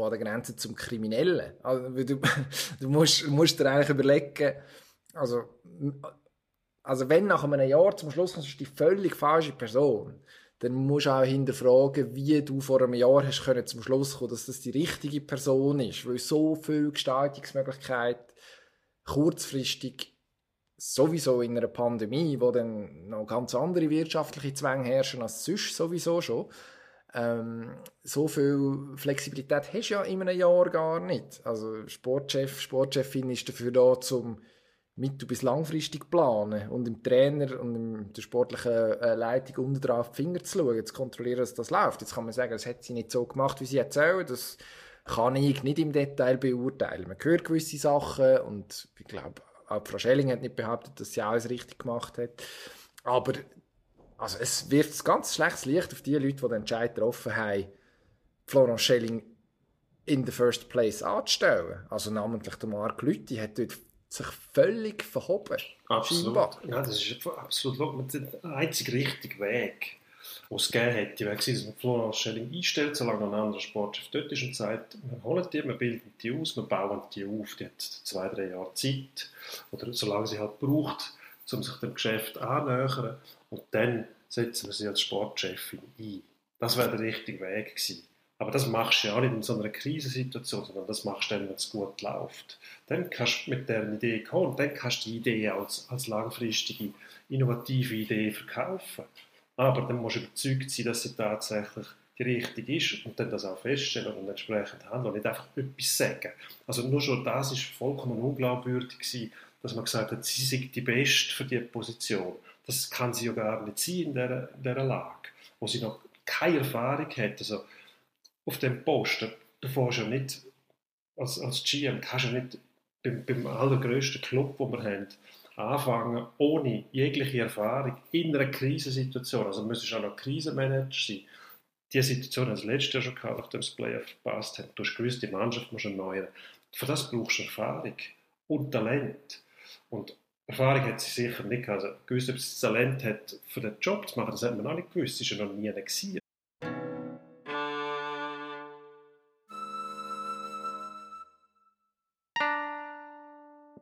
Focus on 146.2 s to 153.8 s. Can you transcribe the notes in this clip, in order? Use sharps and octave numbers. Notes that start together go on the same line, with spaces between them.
C3 E3 B3 C#4 D#4 B4
D3 D4
D#2 G#3 E6
D4 A#5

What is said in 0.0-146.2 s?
an der Grenze zum Kriminellen. Also, du, du musst, musst dir eigentlich überlegen, also, also wenn nach einem Jahr zum Schluss kommst, du die völlig falsche Person, dann musst du auch hinterfragen, wie du vor einem Jahr hast können zum Schluss kommen, dass das die richtige Person ist, weil so viel Gestaltungsmöglichkeit kurzfristig sowieso in einer Pandemie, wo dann noch ganz andere wirtschaftliche Zwänge herrschen als sonst sowieso schon, ähm, so viel Flexibilität hast du ja in einem Jahr gar nicht. Also Sportchef, Sportchefin ist dafür da, zum mittel- bis langfristig planen und dem Trainer und dem, der sportlichen äh, Leitung unten drauf die Finger zu schauen, zu kontrollieren, dass das läuft. Jetzt kann man sagen, das hat sie nicht so gemacht, wie sie erzählt. Das kann ich nicht im Detail beurteilen. Man hört gewisse Sachen und ich glaube, auch Frau Schelling hat nicht behauptet, dass sie alles richtig gemacht hat. Aber also es wirft ein ganz schlechtes Licht auf die Leute, die den Entscheid getroffen haben, Florence Schelling in the first place anzustellen. Also namentlich der Marc Lüthi hat dort sich völlig verhoben. Absolut. Ja, das ist absolut der einzige richtige Weg, den es gegeben hätte. Wäre gewesen, dass man Florence Schelling einstellt, solange noch ein anderer Sportchef dort ist und sagt, wir holen die, wir bilden die aus, wir bauen die auf. Die hat zwei, drei Jahre Zeit. Oder solange sie halt braucht, um sich dem Geschäft annähern. Und dann setzen wir sie als Sportchefin ein. Das wäre der richtige Weg gewesen. Aber das machst du ja auch nicht in so einer Krisensituation, sondern das machst du dann, wenn es gut läuft. Dann kannst du mit der Idee kommen dann kannst du die Idee als, als langfristige, innovative Idee verkaufen. Aber dann musst du überzeugt sein, dass sie tatsächlich die richtige ist und dann das auch feststellen und entsprechend handeln und nicht einfach etwas sagen. Also nur schon das ist vollkommen unglaubwürdig gewesen, dass man gesagt hat, sie sei die Beste für diese Position. Das kann sie ja gar nicht sein in dieser, in dieser Lage, wo sie noch keine Erfahrung hat. Also, auf dem Posten, du fährst ja nicht, als, als GM kannst du ja nicht beim, beim allergrößten Club, den wir haben, anfangen, ohne jegliche Erfahrung, in einer Krisensituation, also müssen auch noch Krisenmanager sein, diese Situation haben das letzte Jahr schon gehabt, nachdem das Playoff verpasst hat. Du hast gewusst, die Mannschaft muss erneuern. Für das brauchst du Erfahrung und Talent. Und Erfahrung hat sie sicher nicht gehabt. Also, gewusst, ob sie Talent hat, für den Job zu machen, das hat man auch nicht gewusst. Das war ja noch nie gewesen.